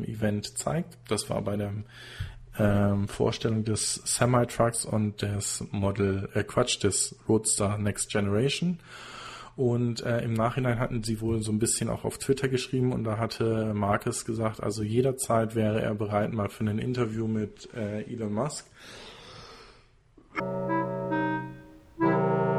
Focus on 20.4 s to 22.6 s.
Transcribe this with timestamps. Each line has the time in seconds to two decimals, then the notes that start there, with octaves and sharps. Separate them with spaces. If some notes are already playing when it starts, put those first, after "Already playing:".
Already playing: C2 C3 F#3
20.66 E4
21.11 D#4
21.99 C2 C3 D#3 F#3 E4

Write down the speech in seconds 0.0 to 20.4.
Event zeigt. Das war bei der ähm, Vorstellung des Semi-Trucks und des Model, äh, Quatsch, des Roadster Next Generation. Und äh, im Nachhinein hatten sie wohl so ein bisschen auch auf Twitter geschrieben und da hatte Marcus gesagt, also jederzeit wäre er bereit mal für ein Interview mit äh, Elon Musk.